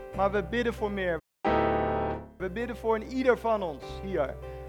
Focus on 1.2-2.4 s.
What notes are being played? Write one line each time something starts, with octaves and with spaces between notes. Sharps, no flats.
D1 A3 B3 D#4 E4 G4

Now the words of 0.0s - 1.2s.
Maar we bidden voor meer.